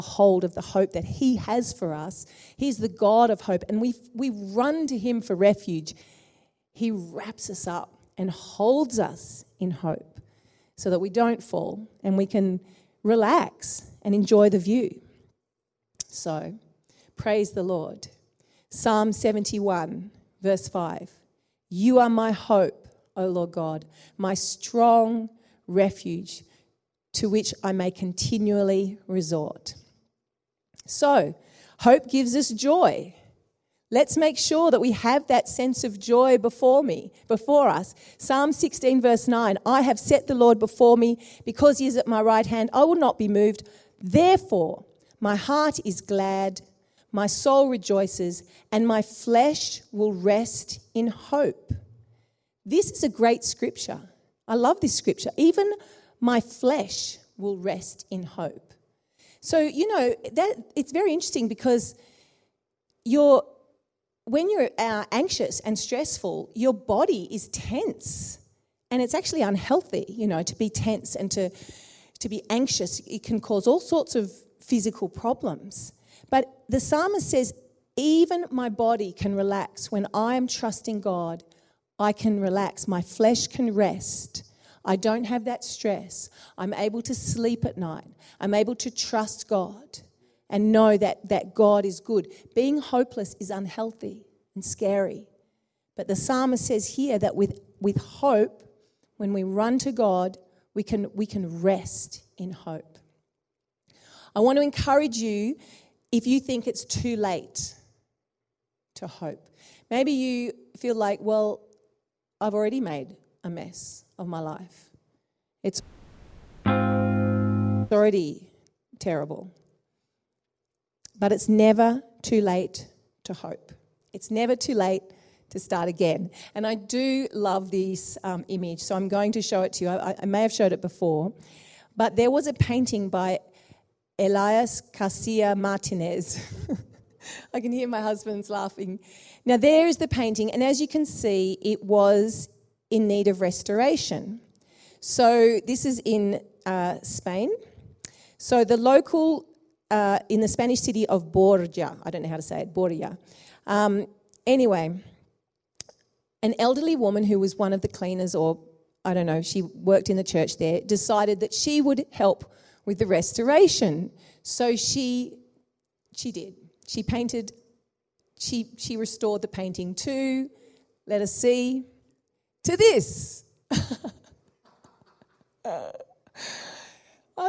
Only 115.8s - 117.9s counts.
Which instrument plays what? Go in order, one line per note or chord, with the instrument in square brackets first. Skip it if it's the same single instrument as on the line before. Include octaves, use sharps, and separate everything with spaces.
[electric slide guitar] G#2 C4 F4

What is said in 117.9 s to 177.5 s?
already terrible. But it's never too late to hope. It's never too late to start again. And I do love this um, image, so I'm going to show it to you. I, I, may have showed it before, but there was a painting by Elias Garcia Martinez. I can hear my husband's laughing. Now, there is the painting, and as you can see, it was in need of restoration. So, this is in uh, Spain. So, the local uh, in the Spanish city of Borja. I don't know how to say it, Borja. Um, anyway, an elderly woman who was one of the cleaners, or I don't know, she worked in the church there, decided that she would help with the restoration. So she, she did. She painted, she, she restored the painting to, let us see, to this. I